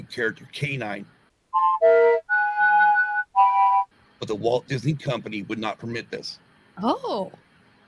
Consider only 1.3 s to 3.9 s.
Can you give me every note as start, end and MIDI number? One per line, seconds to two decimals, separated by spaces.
1.54 1.74 81
1.54 1.74 84
1.81 2.13 70
1.81 2.13 76
2.30 3.19 80
2.30 3.19 90
3.36 3.79 79
3.36 3.79 83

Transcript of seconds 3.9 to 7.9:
but the Walt Disney Company would not permit this. Oh.